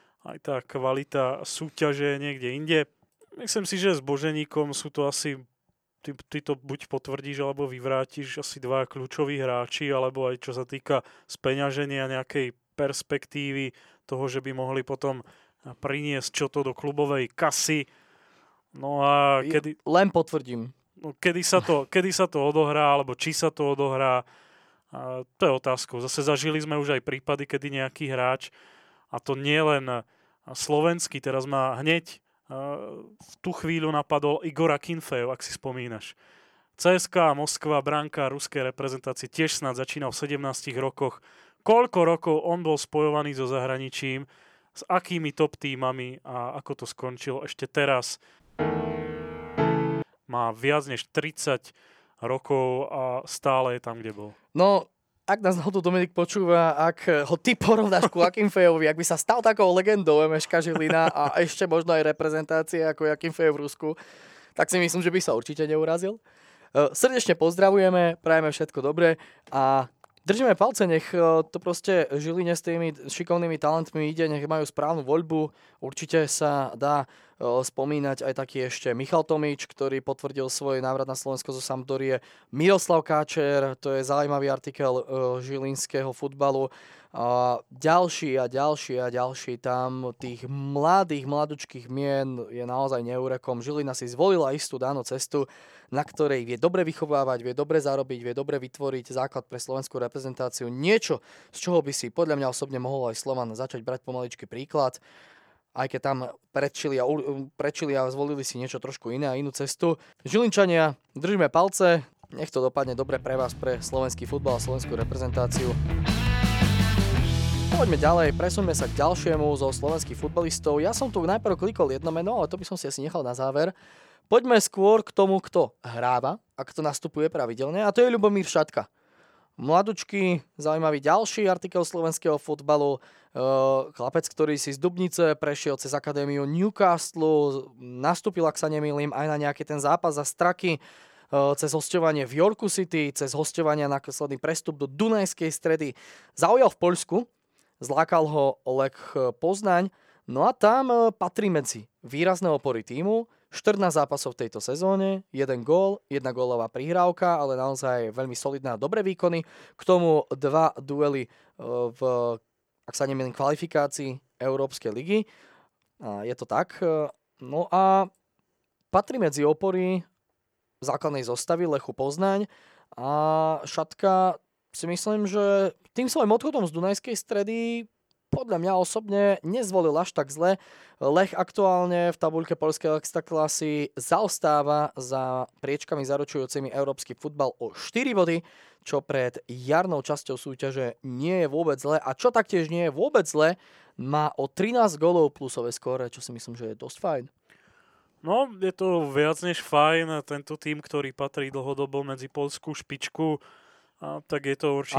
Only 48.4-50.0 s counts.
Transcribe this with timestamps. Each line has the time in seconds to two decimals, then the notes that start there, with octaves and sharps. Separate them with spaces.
48.59 E2 D#3 A3
49.58 C#3 E3 A3 E4 A4